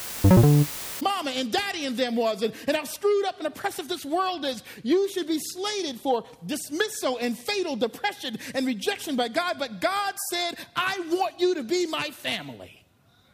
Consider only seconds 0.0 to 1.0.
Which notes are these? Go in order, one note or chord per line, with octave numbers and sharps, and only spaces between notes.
G2
F#3
A#2
D3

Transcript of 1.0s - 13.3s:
mama and daddy and them was, and, and how screwed up and oppressive this world is, you should be slated for dismissal and fatal depression and rejection by God. But God said, I want you to be my family.